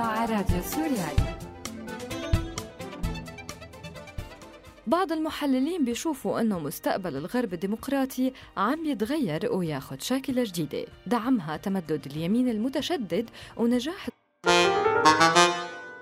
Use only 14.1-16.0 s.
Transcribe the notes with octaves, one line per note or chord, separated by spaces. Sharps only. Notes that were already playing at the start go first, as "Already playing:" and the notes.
F3 A#4
G4
G#4
A4
A#4
D#3 B4
E3
F3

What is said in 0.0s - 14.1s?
على راديو سوريالي. بعض المحللين بيشوفوا أنه مستقبل الغرب الديمقراطي عم يتغير وياخد شاكلة جديدة دعمها تمدد اليمين المتشدد ونجاح